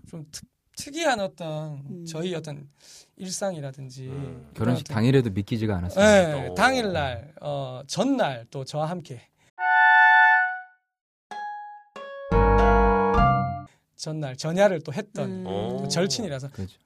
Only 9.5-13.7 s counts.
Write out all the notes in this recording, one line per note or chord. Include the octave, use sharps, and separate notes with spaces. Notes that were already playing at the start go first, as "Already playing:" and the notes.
F#5 A5
G#5
C#5
G#1 G2 A#4 G#5 C#6
E4 B4 F5
F#2 C3 F5 D6